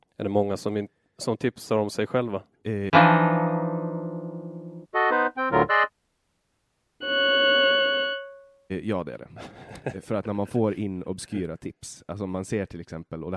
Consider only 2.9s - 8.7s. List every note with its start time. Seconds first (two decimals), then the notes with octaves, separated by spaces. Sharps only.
2.93 E3 F3 D4 D#4
4.94 F#4 A4 D#5
5.11 B3 D#4 B4 C5
5.37 C4 G5
5.52 D2 A2 D3 F#3 F4 A#4
5.69 G#4 D5 D#5 C6 E6 F#6
7.06 C#5 F#6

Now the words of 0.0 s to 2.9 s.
Är det många som, som tipsar om sig själva? Eh,